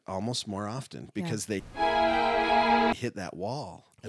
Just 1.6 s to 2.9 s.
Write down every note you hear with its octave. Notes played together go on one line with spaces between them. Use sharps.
A#3 E4 G#4 G#5
G5
G#5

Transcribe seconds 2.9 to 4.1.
hit that wall and